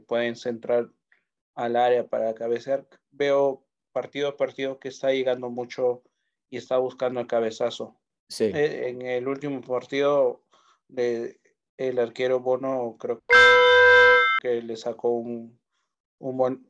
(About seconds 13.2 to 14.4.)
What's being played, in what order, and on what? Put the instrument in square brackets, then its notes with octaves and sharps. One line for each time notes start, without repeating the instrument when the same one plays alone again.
[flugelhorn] B4 [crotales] E6 G6 C7